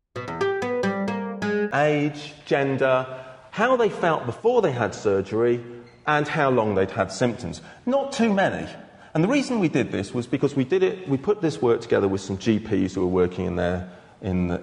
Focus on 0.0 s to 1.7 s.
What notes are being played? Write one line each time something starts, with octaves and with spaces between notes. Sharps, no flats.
B2
E2
G4
B3
G3
A#3
G#3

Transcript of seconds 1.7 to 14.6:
age, gender, how they felt before they had surgery, and how long they'd had symptoms. Not too many. And the reason we did this was because we did it, we put this work together with some GPs who were working in their in the,